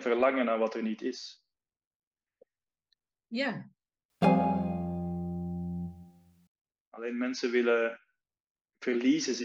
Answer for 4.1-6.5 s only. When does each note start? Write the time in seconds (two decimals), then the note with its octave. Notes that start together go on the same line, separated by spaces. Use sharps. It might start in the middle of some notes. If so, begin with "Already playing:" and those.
4.22 F2 F3 G3 C4 F5 G#5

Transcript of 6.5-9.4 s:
Alleen mensen willen verliezen.